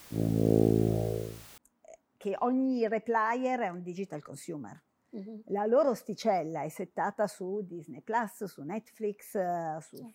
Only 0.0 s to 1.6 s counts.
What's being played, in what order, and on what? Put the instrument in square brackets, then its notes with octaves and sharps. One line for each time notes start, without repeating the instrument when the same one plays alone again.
[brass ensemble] A1